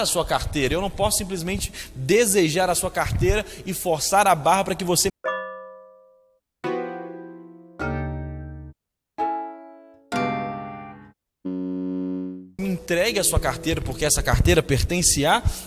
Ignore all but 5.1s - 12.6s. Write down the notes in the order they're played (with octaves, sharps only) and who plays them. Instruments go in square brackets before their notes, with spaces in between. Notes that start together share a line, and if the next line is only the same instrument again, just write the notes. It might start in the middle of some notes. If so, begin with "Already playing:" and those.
[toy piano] C5 D#5 B5 D6
[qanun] F3 E4 G4 [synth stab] B3 F#4
[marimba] D2 C#3 A#3 [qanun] D#4 G4 A4
[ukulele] C#4 A4 G#5 [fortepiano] E4
[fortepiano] C#2 G2 B2 [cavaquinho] G4 F5
[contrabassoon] F#2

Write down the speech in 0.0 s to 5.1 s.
a sua carteira. Eu não posso simplesmente desejar a sua carteira e forçar a barra para que você